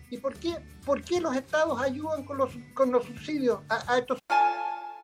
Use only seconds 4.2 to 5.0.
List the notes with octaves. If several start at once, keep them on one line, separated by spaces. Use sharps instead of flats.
F4 A4 G#5 A5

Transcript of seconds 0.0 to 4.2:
¿Y por qué, por qué los estados ayudan con los, con los subsidios a, estos